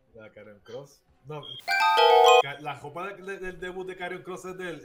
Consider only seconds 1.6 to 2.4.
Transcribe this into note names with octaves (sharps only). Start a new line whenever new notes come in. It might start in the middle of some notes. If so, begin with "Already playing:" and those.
F5 G5 F#6 G6 D7
A5 D#6
A#4 B4 E5 G#5 A5
F#5
B4 E5 C6 D#6 D#7